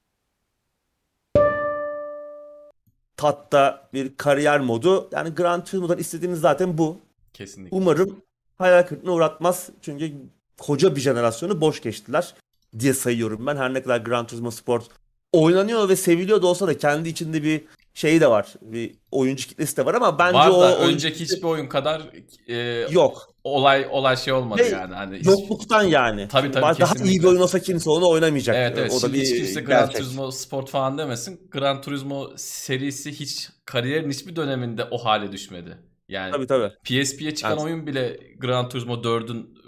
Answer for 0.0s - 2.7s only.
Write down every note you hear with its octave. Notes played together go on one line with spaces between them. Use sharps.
D5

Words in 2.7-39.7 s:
tatta bir kariyer modu. Yani Gran Turismo'dan istediğimiz zaten bu. Kesinlikle. Umarım hayal kırıklığına uğratmaz. Çünkü koca bir jenerasyonu boş geçtiler diye sayıyorum ben. Her ne kadar Gran Turismo Sport oynanıyor ve seviliyor da olsa da kendi içinde bir şey de var. Bir oyuncu kitlesi de var ama bence Var o da oyuncu önceki hiçbir oyun kadar e, yok. olay olay şey olmadı Ve yani. Hani Yokluktan yani. Tabii, tabii, Daha iyi bir oyun olsa kimse onu oynamayacak. Evet evet. O da Şimdi bir hiç kimse Gran gerçek. Turismo Sport falan demesin. Gran Turismo serisi hiç kariyerin hiçbir döneminde o hale düşmedi. Yani Tabii tabii. PSP'ye çıkan Yani- oyun bile Gran Turismo 4'ün